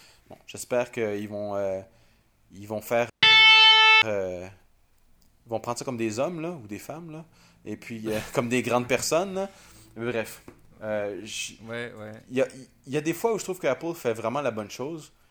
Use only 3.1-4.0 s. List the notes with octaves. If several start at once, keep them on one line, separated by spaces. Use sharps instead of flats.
A4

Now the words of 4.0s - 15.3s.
Euh, ils vont prendre ça comme des hommes là, ou des femmes, là, et puis comme des grandes personnes. Là. Bref. ouais, ouais. Il y a, y a, des fois où je trouve que Apple fait vraiment la bonne chose,